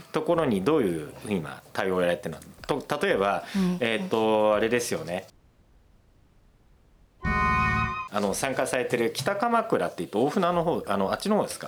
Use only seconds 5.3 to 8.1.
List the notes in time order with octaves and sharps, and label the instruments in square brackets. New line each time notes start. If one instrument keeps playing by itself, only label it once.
[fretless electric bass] D1 A1 G#3 [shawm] F#4 [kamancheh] C6 D#6